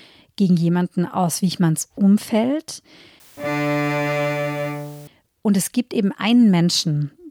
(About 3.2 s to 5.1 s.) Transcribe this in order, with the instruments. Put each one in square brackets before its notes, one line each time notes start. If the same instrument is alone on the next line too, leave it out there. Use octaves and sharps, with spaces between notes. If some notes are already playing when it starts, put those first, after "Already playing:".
[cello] D3 D4